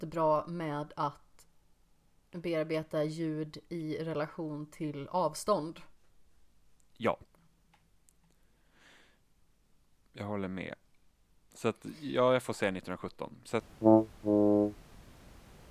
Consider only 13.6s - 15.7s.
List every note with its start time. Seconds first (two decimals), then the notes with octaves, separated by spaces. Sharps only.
13.84 A2
14.26 G#2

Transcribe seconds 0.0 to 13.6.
bra med att bearbeta ljud i relation till avstånd. Ja, jag håller med. Så att, ja, jag får säga 1917. Sen